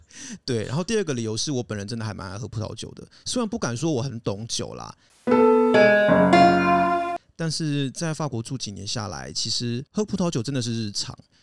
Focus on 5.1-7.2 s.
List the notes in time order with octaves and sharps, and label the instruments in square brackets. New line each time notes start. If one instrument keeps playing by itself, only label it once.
[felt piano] B3 A4
[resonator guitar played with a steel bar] G#3
[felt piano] F#1
[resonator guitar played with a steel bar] F4